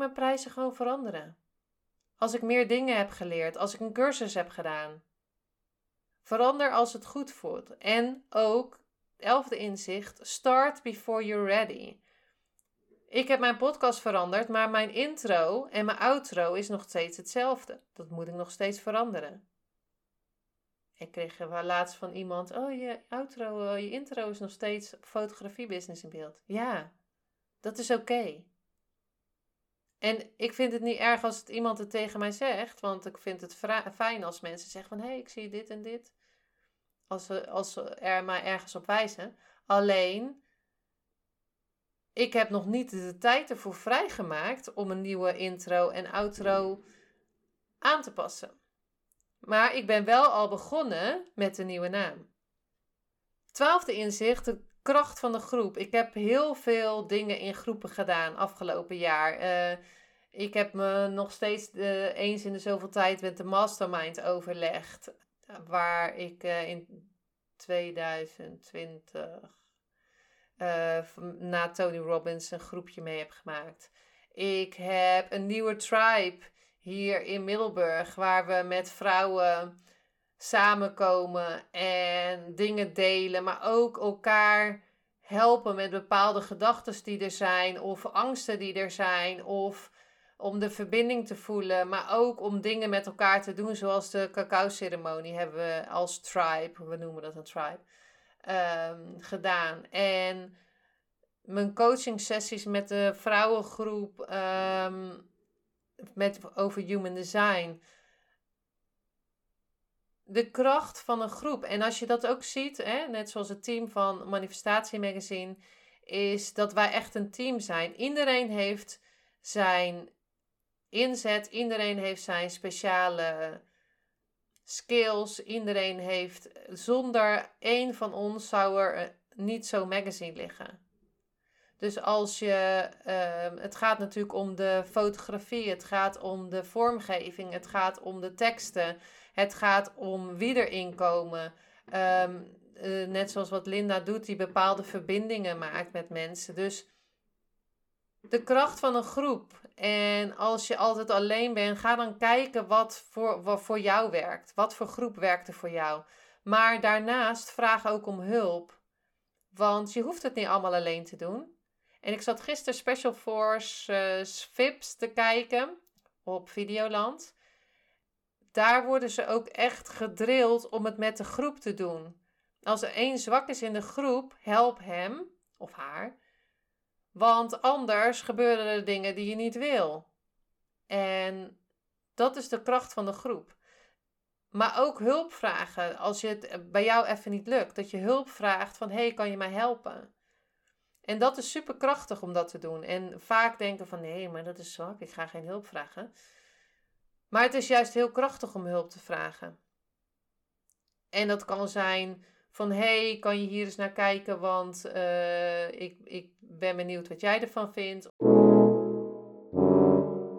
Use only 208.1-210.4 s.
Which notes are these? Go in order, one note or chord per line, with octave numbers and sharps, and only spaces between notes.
B2 G#3 C#4 E4 A4
F#2 D3 G3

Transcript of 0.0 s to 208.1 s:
mijn prijzen gewoon veranderen? Als ik meer dingen heb geleerd, als ik een cursus heb gedaan. Verander als het goed voelt. En ook, elfde inzicht, start before you're ready. Ik heb mijn podcast veranderd, maar mijn intro en mijn outro is nog steeds hetzelfde. Dat moet ik nog steeds veranderen. Ik kreeg wel laatst van iemand: Oh, je outro, eh, je intro is nog steeds fotografiebusiness in beeld. Ja, dat is oké. En ik vind het niet erg als het iemand het tegen mij zegt, want ik vind het fijn als mensen zeggen van hé, hey, ik zie dit en dit. Als ze, als ze er mij ergens op wijzen. Alleen, ik heb nog niet de tijd ervoor vrijgemaakt om een nieuwe intro en outro aan te passen. Maar ik ben wel al begonnen met de nieuwe naam. Twaalfde inzicht, de kracht van de groep. Ik heb heel veel dingen in groepen gedaan afgelopen jaar. Uh, ik heb me nog steeds uh, eens in de zoveel tijd met de mastermind overlegd. Waar ik uh, in 2020 na Tony Robbins een groepje mee heb gemaakt. Ik heb een nieuwe tribe hier in Middelburg, waar we met vrouwen samenkomen en dingen delen, maar ook elkaar helpen met bepaalde gedachten die er zijn, of angsten die er zijn, of om de verbinding te voelen, maar ook om dingen met elkaar te doen, zoals de cacao-ceremonie hebben we als tribe, we noemen dat een tribe, ehm, gedaan. En mijn coaching sessies met de vrouwengroep ehm, met, over human design. De kracht van een groep. En als je dat ook ziet, hè, net zoals het team van Manifestatie Magazine, is dat wij echt een team zijn. Iedereen heeft zijn inzet, iedereen heeft zijn speciale skills, iedereen heeft. Zonder één van ons zou er niet zo'n magazine liggen. Dus als je, uh, het gaat natuurlijk om de fotografie, het gaat om de vormgeving, het gaat om de teksten, het gaat om wie erin komen. Um, net zoals wat Linda doet, die bepaalde verbindingen maakt met mensen. Dus de kracht van een groep. En als je altijd alleen bent, ga dan kijken wat voor, wat voor jou werkt. Wat voor groep werkt er voor jou. Maar daarnaast vraag ook om hulp. Want je hoeft het niet allemaal alleen te doen. En ik zat gisteren Special Force uh, VIPs te kijken op Videoland. Daar worden ze ook echt gedrild om het met de groep te doen. Als er één zwak is in de groep, help hem of haar. Want anders gebeuren er dingen die je niet wil. En dat is de kracht van de groep. Maar ook hulp vragen als je het bij jou even niet lukt. Dat je hulp vraagt van, hey, kan je mij helpen? En dat is super krachtig om dat te doen. En vaak denken van nee, maar dat is zwak, ik ga geen hulp vragen. Maar het is juist heel krachtig om hulp te vragen. En dat kan zijn van hey, kan je hier eens naar kijken, want uh, ik, ik ben benieuwd wat jij ervan vindt.